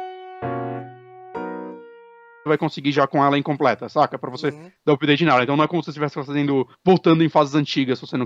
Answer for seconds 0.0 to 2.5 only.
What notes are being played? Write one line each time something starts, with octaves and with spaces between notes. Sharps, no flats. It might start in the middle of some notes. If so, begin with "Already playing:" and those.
Already playing: F#4 F#5
B2 A#3 C#4 F4
F#3 B3 D#4 A#4 A#5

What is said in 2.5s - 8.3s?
vai conseguir já com ela incompleta, saca? Para você uhum. dar update nela. Então não é como se você estivesse fazendo voltando em fases antigas, se você não